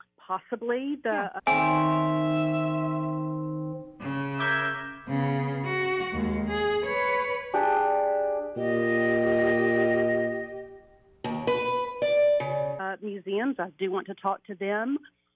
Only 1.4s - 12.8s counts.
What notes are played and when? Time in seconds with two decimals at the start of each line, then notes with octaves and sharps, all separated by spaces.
1.47 D#3 C4 C#5 D5 E5 G#5
4.00 C#3
4.40 A#4 E5 D6 G6 G#6
5.08 C#3 B3
5.65 F#4
6.13 D#2 G#3
6.49 G#4
6.86 B4 C#5
7.54 D4 G4 G#4
8.57 A#2 G4 D#5
11.24 D#2
11.47 B4
12.02 D5
12.40 C#3